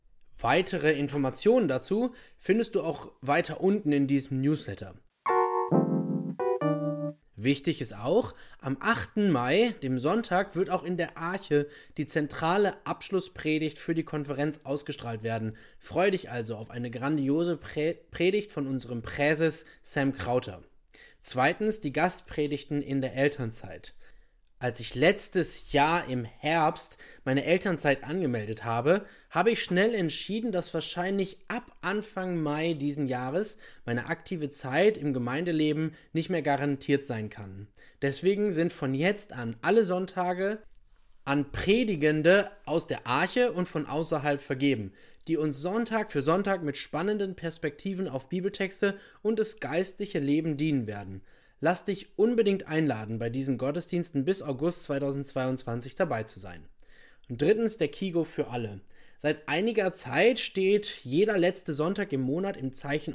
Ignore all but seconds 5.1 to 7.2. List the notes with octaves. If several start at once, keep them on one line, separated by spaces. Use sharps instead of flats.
F#4 A#4 A5 A#5 C6 C#6
D#3 F3 G3 A3 C4
F#4 G4 B4
D#3 D4 D5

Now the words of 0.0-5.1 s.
Weitere Informationen dazu findest du auch weiter unten in diesem Newsletter.